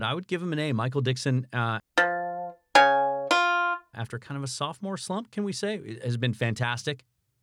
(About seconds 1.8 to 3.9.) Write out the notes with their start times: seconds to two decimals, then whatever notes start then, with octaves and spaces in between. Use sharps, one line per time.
1.98 F3
2.75 C#3 C#5 G#5
3.31 F4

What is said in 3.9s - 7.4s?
after kind of a sophomore slump, can we say, has been fantastic